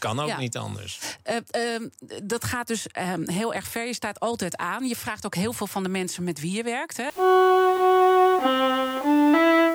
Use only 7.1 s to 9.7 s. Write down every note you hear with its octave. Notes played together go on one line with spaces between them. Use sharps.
F#4
F#4
C4
D4
E4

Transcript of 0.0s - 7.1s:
kan ook niet anders. Uh, dat gaat dus ehm, heel erg ver. Je staat altijd aan. Je vraagt ook heel veel van de mensen met wie je werkt. Hè.